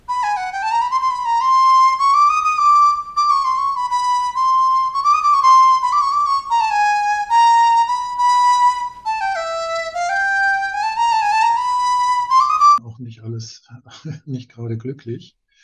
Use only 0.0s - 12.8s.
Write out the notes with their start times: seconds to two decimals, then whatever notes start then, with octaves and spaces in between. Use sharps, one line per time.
0.09 B5
0.23 G#5
0.37 F#5
0.53 G5
0.63 A5
0.71 A#5
0.81 B5
0.91 C6
1.01 C6
1.11 B5
1.25 A#5
1.41 C6
1.99 C#6
2.14 D6
2.29 D#6
2.44 D#6
2.58 D6
3.17 D6
3.31 C#6
3.45 C6
3.58 C#6
3.76 B5
3.90 B5
4.35 C6
4.94 C#6
5.04 D6
5.14 D#6
5.23 D6
5.34 C#6
5.43 C6
5.82 B5
5.93 D6
6.01 C#6
6.12 D6
6.26 C#6
6.50 A#5
6.60 A5
6.71 G#5
7.29 A#5
7.88 B5
8.18 B5
9.05 A5
9.21 G5
9.36 E5
9.94 F5
10.09 G5
10.73 G#5
10.83 A5
10.97 A#5
11.12 A5
11.22 G#5
11.32 A5
11.42 A#5
11.57 B5
12.30 C6
12.40 D6
12.49 D#6
12.59 D6